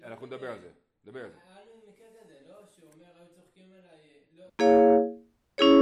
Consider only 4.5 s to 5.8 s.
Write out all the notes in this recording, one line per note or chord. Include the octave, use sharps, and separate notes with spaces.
A#3 E4 G#4 C#5 F5
C#4 E4 G#4 C#5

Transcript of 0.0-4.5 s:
אנחנו נדבר על זה, נדבר על זה. היה לנו מקרה כזה, לא? שהוא אומר, היו צוחקים עליי, לא...